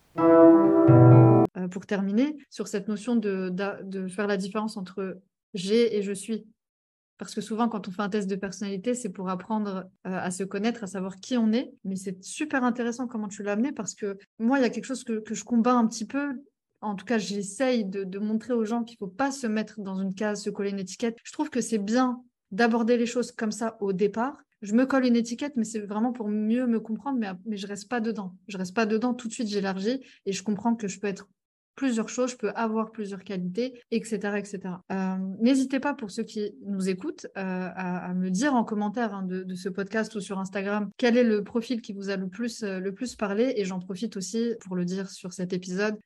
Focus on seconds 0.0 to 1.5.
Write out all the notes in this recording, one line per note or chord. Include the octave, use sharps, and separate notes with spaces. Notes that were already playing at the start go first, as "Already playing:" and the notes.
E3 E4
E4
G3
E4
B2
A3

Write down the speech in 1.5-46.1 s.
pour terminer sur cette notion de, de, de faire la différence entre j'ai et je suis. Parce que souvent, quand on fait un test de personnalité, c'est pour apprendre à se connaître, à savoir qui on est. Mais c'est super intéressant comment tu l'as amené parce que moi, il y a quelque chose que, que je combats un petit peu en tout cas, j'essaye de, montrer aux gens qu'il faut pas se mettre dans une case, se coller une étiquette. Je trouve que c'est bien d'aborder les choses comme ça au départ. Je me colle une étiquette, mais c'est vraiment pour mieux me comprendre, mais, mais je reste pas dedans. Je reste pas dedans. Tout de suite, j'élargis et je comprends que je peux être plusieurs choses, je peux avoir plusieurs qualités, etc., etc. Euh, N'hésitez pas pour ceux qui nous écoutent euh, à, me dire en commentaire hein, de, ce podcast ou sur Instagram quel est le profil qui vous a le plus euh, le plus parlé. Et j'en profite aussi pour le dire sur cet épisode.